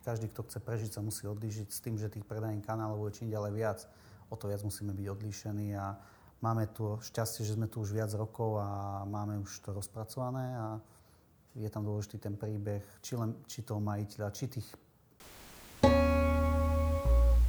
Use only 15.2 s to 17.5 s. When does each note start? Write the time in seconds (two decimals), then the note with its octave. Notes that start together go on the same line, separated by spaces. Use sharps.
15.83 D#1 B3 C#4
17.05 A#1